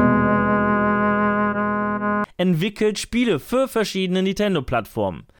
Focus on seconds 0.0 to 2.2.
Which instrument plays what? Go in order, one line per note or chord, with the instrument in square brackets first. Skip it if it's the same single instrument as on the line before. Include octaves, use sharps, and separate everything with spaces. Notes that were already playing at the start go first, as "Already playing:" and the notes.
Already playing: [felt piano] F1 E2 B2 [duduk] G#3
[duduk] G#3
G#3